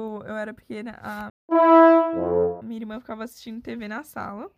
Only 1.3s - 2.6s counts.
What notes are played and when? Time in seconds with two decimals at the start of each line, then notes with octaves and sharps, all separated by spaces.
1.52 E4
2.15 F2